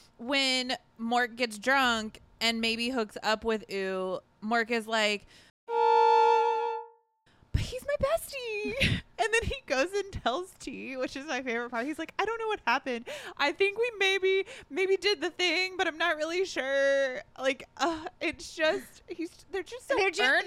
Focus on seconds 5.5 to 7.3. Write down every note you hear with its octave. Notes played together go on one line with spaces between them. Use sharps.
A#4 A5